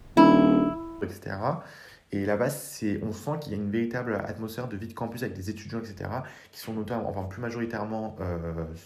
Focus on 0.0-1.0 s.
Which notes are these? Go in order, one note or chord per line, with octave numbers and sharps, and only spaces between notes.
D#1 D4 E4